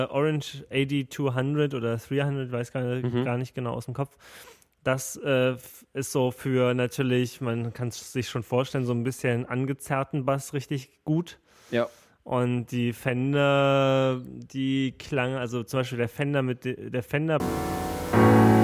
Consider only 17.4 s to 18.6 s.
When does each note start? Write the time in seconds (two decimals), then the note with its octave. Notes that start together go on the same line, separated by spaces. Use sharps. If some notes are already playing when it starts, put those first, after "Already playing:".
Already playing: F#1 E2 D3 F#3
18.13 A1 A2 F#3 C#4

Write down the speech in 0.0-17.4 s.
Orange AD 200 oder 300, weiß gar, Mhm. gar nicht genau aus dem Kopf. Das äh, ist so für natürlich, man kann es sich schon vorstellen, so ein bisschen angezerrten Bass richtig gut. Ja. Und die Fender, die klang, also zum Beispiel der Fender mit de, der Fender